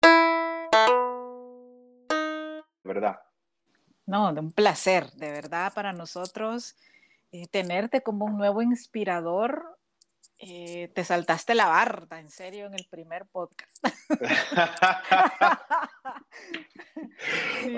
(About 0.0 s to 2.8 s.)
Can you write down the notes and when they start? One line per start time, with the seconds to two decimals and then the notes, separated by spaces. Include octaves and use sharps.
0.03 E4
0.73 A3
0.87 B3
2.10 D#4